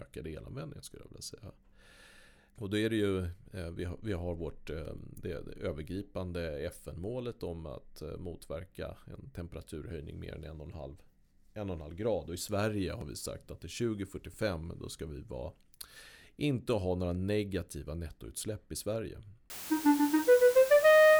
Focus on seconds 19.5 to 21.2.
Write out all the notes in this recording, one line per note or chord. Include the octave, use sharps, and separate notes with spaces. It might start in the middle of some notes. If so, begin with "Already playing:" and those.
D#4
D4
D4
D#4
B4
B4
C5
D5
D#5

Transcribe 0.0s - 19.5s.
ökade elanvändningen skulle jag vilja säga. Och då är det ju, eh, vi har, vi har vårt eh, det, det övergripande FN-målet om att eh, motverka en temperaturhöjning mer än 1,5 och en halv en och en halv grad och i Sverige har vi sagt att till 2045 då ska vi vara inte ha några negativa nettoutsläpp i Sverige.